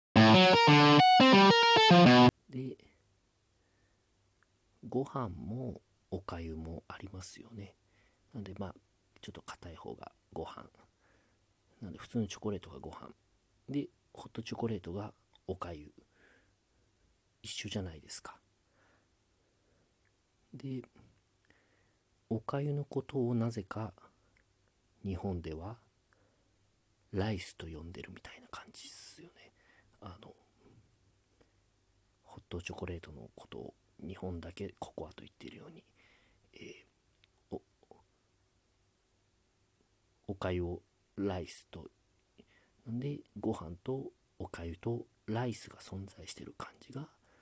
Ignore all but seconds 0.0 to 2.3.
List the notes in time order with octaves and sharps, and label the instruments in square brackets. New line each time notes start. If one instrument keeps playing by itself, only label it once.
[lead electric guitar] A2
F#3
A#4
D3
F#5
C4
G3
A#4
A#4
A4
F3
B2